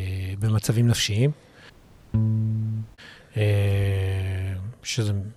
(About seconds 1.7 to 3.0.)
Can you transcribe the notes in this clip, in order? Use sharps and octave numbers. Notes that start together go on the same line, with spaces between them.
A2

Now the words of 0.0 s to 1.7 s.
במצבים נפשיים.